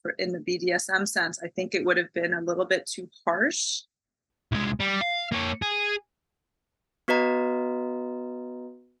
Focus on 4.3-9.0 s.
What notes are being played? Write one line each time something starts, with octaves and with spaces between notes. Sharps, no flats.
C2 G#3
G3
F5
A#3 C#5
G#4
B3 F#4 B4 D#5 A#5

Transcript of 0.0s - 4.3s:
in the BDSM sense, I think it would have been a little bit too harsh.